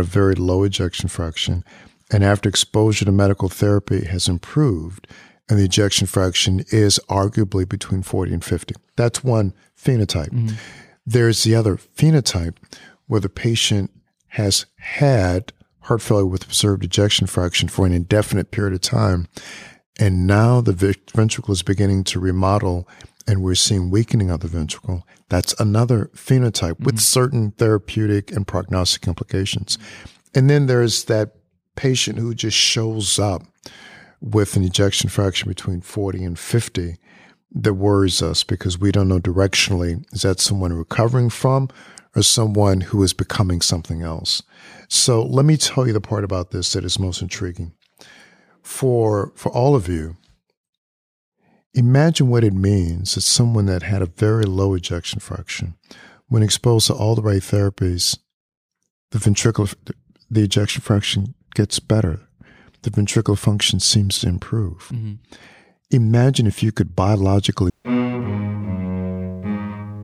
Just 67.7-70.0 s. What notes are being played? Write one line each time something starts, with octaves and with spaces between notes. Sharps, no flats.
B2
G#2
F#2
G#2